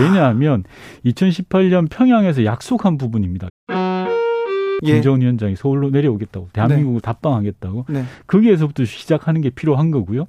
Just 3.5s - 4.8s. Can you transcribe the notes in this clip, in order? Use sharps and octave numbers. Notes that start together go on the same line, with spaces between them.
F#3
A#4
G4